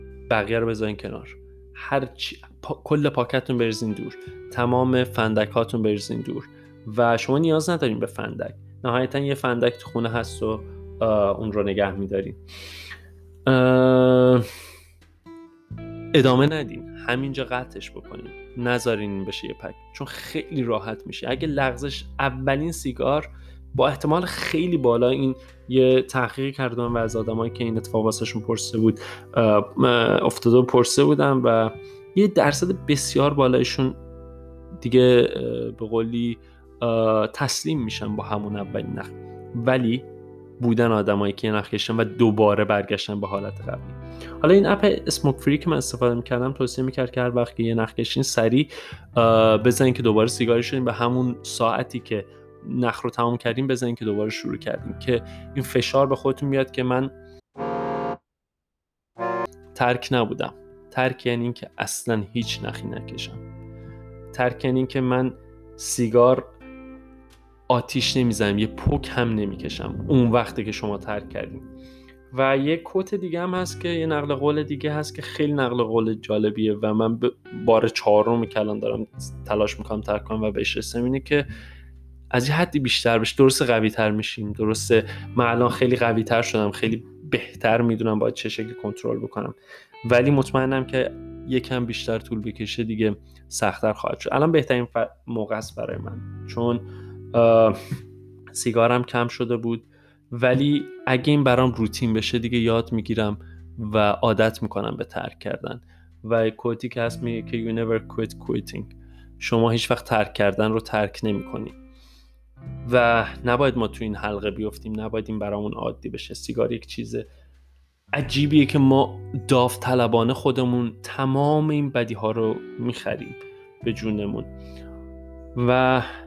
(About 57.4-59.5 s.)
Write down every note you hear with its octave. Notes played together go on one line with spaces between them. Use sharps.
D#2 C#3 F3 A#3
A#2 F#3 A#3 F4